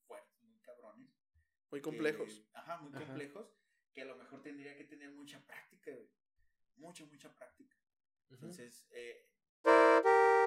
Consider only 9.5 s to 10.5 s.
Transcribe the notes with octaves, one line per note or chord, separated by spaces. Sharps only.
E4 A#4 C5 D5
G4 A#4